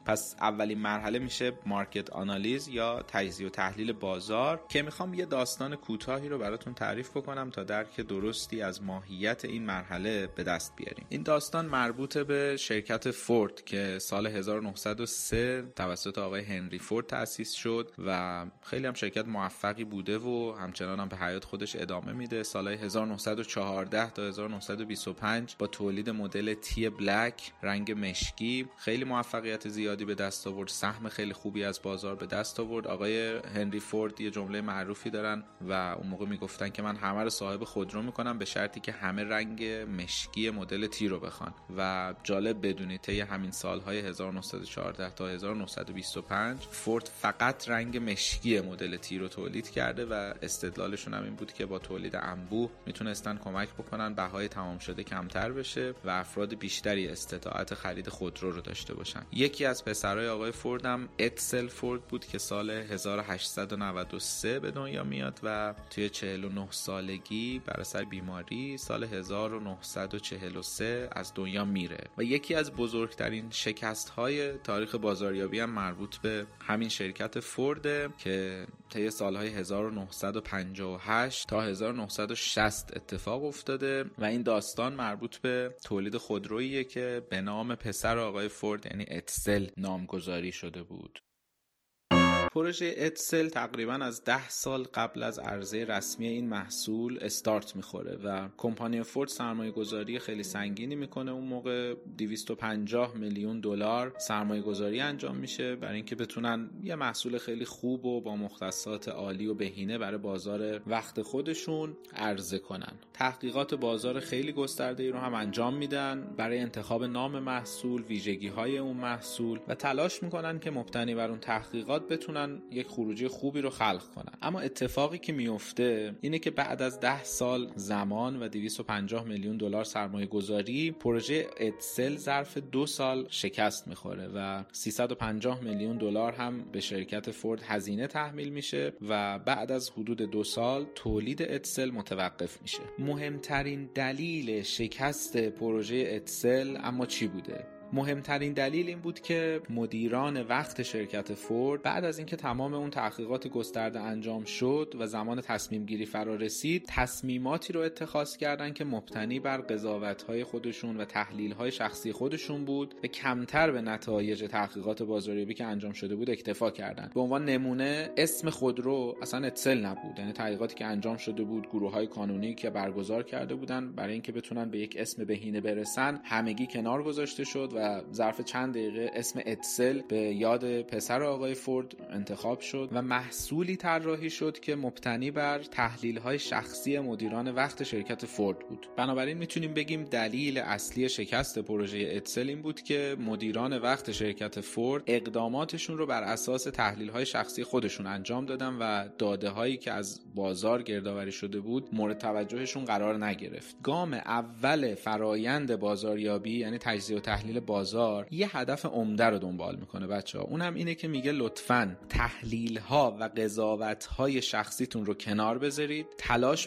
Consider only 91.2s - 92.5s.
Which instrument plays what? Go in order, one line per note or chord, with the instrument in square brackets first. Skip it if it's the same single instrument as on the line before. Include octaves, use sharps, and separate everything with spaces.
[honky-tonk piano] F2 D6 F7 [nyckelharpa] C#5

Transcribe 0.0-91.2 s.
پس اولین مرحله میشه مارکت آنالیز یا تجزیه و تحلیل بازار که می‌خوام یه داستان کوتاهی رو براتون تعریف بکنم تا درک درستی از ماهیت این مرحله به دست بیاریم. این داستان مربوط به شرکت فورد که سال 1903 توسط آقای هنری فورد تأسیس شد و خیلی هم شرکت موفقی بوده و همچنان هم به حیات خودش ادامه میده. سال 1914 تا 1925 با تولید مدل تی بلک رنگ مشکی خیلی موفقیت زیادی به دست آورد. سهم خیلی خوبی از بازار به دست آورد. آقای هنری فورد یه جمله معروفی دارن و اون موقع می‌گفتن که من همه رو صاحب خودرو می‌کنم به شرطی که همه رنگ مشکی مدل تی رو بخوان. و جالب بدونید طی همین سالهای 1914 تا 1925 فورد فقط رنگ مشکی مدل تی رو تولید کرده و استدلالشون هم این بود که با تولید انبوه می‌تونستن کمک بکنن بهای تمام شده کمتر بشه و افراد بیشتری استطاعت خرید خودرو رو داشته باشن. یکی از پسرای آقای فورد هم اتسل فورد بود که سال 1893 به دنیا میاد و توی 49 سالگی بر اثر بیماری سال 1943 از دنیا میره. و یکی از بزرگترین شکست های تاریخ بازاریابی هم مربوط به همین شرکت فورد که طی سالهای 1958 تا 1960 اتفاق افتاده و این داستان مربوط به تولید خودرویی که به نام پسر آقای فورد یعنی اتسل نامگذاری شده شده بود.